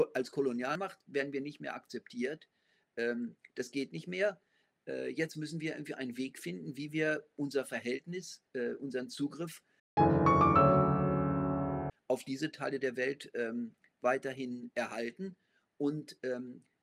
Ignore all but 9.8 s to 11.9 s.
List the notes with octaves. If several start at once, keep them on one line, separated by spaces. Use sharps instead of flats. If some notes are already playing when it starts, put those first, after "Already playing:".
F#1 E2 D3 G#5
C#6
D6
D2 C#3 F#3 E6